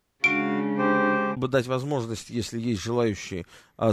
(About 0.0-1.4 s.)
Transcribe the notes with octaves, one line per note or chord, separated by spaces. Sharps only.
C#3 G#3 D4 F#4 F5 D7
G4 C5